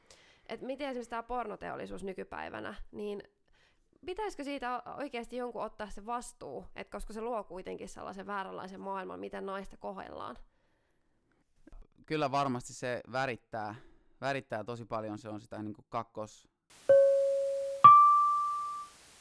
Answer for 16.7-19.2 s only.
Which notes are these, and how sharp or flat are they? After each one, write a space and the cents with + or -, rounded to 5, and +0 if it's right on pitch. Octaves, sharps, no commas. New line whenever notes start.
C#5 -10
D6 +0